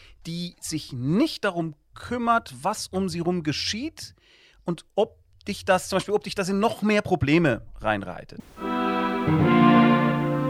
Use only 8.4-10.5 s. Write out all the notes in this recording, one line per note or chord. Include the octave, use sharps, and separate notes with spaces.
G3 B3 E4 G4
D#3
D3 F3 A#3 D4 F4
C4